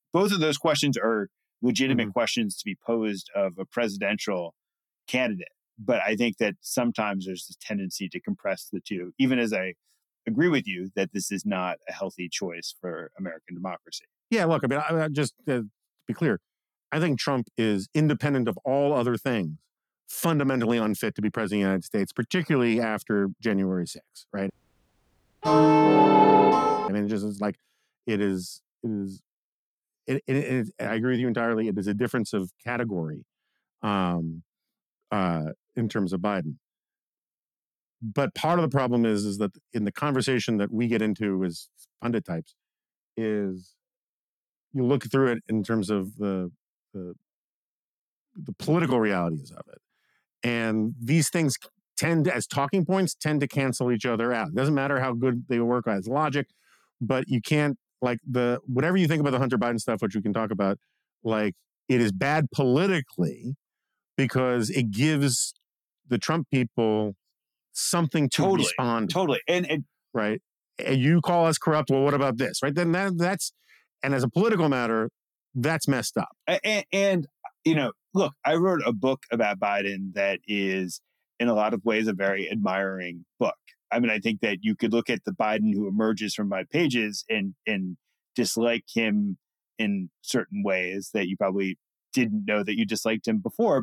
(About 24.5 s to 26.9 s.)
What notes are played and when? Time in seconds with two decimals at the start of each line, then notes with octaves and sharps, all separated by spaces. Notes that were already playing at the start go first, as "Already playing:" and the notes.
25.45 D#3 A3 C4 A4
25.80 C#3 G3 B3
26.52 C4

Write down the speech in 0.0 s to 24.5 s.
Both of those questions are legitimate questions to be posed of a presidential candidate. But I think that sometimes there's this tendency to compress the two, even as I agree with you that this is not a healthy choice for American democracy. Yeah, look, I mean, I, I just uh, to be clear, I think Trump is independent of all other things, fundamentally unfit to be president of the United States, particularly after January 6th, right?